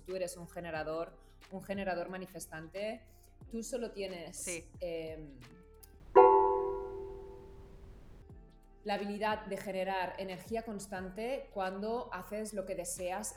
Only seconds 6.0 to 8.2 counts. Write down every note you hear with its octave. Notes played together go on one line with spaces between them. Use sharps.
F4 G4 B4 F#5 A5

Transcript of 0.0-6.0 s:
tú eres un generador, un generador manifestante, tú solo tienes... Em,